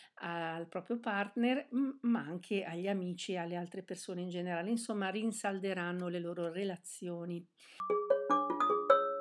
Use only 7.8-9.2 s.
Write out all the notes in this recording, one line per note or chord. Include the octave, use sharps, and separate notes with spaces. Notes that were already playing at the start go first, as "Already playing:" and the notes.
Already playing: D6
G#4
C#5
D4 D6
F4
D#6
G#4
C#5 E6